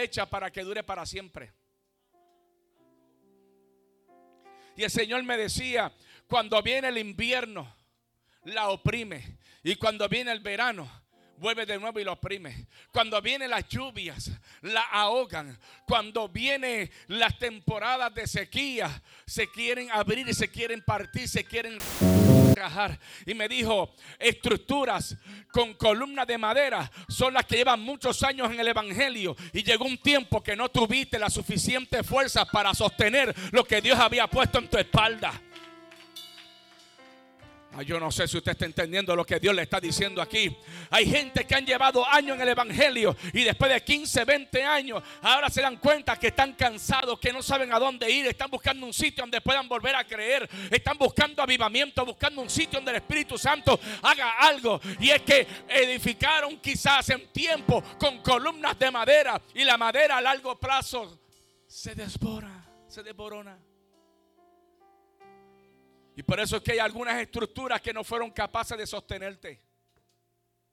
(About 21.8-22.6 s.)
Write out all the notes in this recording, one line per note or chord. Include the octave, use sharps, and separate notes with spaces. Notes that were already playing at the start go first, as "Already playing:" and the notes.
F#2
G#2
C3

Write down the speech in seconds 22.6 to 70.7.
rajar. Y me dijo, estructuras con columnas de madera son las que llevan muchos años en el Evangelio. Y llegó un tiempo que no tuviste la suficiente fuerza para sostener lo que Dios había puesto en tu espalda. Yo no sé si usted está entendiendo lo que Dios le está diciendo aquí. Hay gente que han llevado años en el Evangelio y después de 15, 20 años, ahora se dan cuenta que están cansados, que no saben a dónde ir, están buscando un sitio donde puedan volver a creer, están buscando avivamiento, buscando un sitio donde el Espíritu Santo haga algo. Y es que edificaron quizás en tiempo con columnas de madera y la madera a largo plazo se desbora, se desborona. Y por eso es que hay algunas estructuras que no fueron capaces de sostenerte.